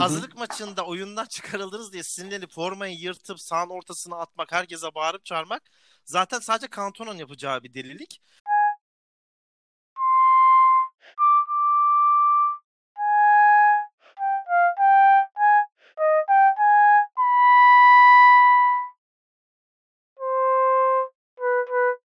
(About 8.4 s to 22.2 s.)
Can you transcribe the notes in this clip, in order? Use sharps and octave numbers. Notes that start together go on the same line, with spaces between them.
G#5
C6
D6
D6
G#5
G5
F5
G5
G#5
D#5
G5
G#5
B5
C5
B4
B4